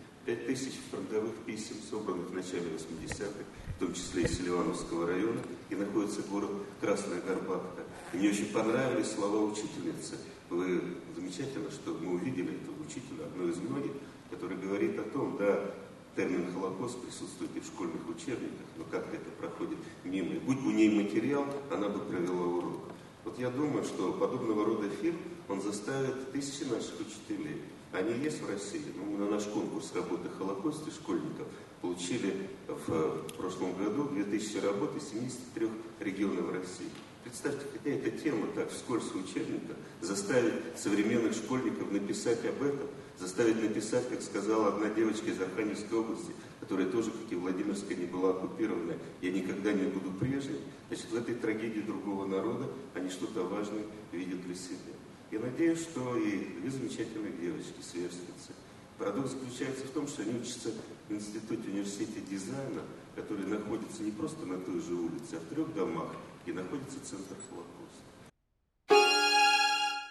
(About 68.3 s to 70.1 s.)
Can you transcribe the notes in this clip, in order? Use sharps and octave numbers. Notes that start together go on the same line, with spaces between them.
D4 F#4 G#4 G#5 F6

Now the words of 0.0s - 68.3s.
Пять тысяч фронтовых писем, собранных в начале 80-х, в том числе из Селивановского района, и находится город Красная Горбатка. Мне очень понравились слова учительницы. Вы замечательно, что мы увидели этого учителя, одной из многих, который говорит о том, да, термин Холокост присутствует и в школьных учебниках, но как-то это проходит мимо. И будь у ней материал, она бы провела урок. Вот я думаю, что подобного рода фильм, он заставит тысячи наших учителей. Они есть в России. Ну, на наш конкурс работы Холокосте школьников получили в прошлом году 2000 работ из 73 регионов России. Представьте, какая эта тема так вскользь в учебниках заставить современных школьников написать об этом, заставить написать, как сказала одна девочка из Архангельской области, которая тоже, как и Владимирская, не была оккупирована, я никогда не буду прежней. Значит, в этой трагедии другого народа они что-то важное видят для себя. Я надеюсь, что и две замечательные девочки, сверстницы, Парадокс заключается в том, что они учатся в институте университете дизайна, который находится не просто на той же улице, а в трех домах, и находится центр Холокоста.